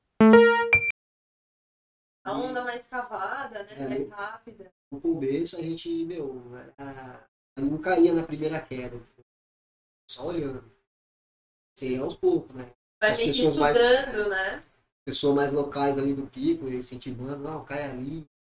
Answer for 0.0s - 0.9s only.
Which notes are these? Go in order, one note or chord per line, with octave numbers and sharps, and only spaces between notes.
A3
A#4
D7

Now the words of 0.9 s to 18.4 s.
A onda mais cavada, né? É. Mais rápida. No começo a gente, meu, era- não caía na primeira queda. Só olhando. Sei aos poucos, né? Vai As que pessoas mais- estudando, né? Pessoas mais locais ali do pico, incentivando, não, cai ali,